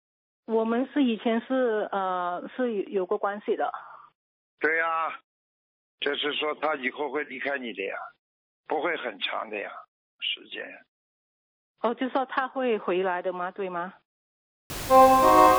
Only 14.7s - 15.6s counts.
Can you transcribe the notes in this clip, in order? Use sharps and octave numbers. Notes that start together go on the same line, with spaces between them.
C4 C5
C5
D#4 F#4 C5
C5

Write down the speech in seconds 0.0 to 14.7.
我们是以前是呃是有有过关系的，对呀、就是说他以后会离开你的呀，不会很长的呀，时间。哦，就说他会回来的吗？对吗？